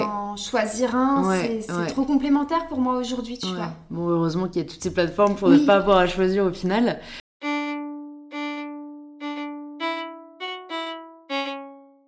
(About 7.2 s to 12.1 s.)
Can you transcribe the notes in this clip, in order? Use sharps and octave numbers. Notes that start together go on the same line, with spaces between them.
D4
D4
D4
E4
F#4
E4
C#4